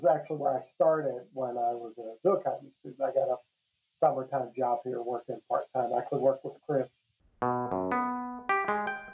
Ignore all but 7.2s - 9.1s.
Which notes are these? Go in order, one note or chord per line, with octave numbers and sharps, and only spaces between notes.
B2
F#2
B3
G4
G#3
G5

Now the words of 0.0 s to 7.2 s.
actually where I started when I was a zoo academy student. I got a summertime job here working part time. I actually worked with Chris